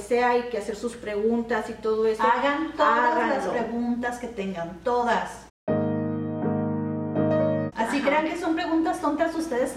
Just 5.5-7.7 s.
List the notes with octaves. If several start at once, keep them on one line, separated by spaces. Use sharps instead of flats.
G#2 D#3 A#3 D#5
G#2 D#3 A#3
G#2 D#3 A#3 D#5
D#5
C#5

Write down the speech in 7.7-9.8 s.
Así Ajá. crean que son preguntas tontas, ustedes